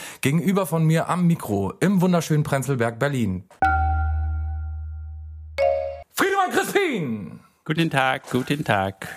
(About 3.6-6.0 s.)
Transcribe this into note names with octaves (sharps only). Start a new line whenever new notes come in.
D#2 F6
C#5 D#5 F5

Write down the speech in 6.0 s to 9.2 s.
Friedemann Crispin! Guten Tag, guten Tag.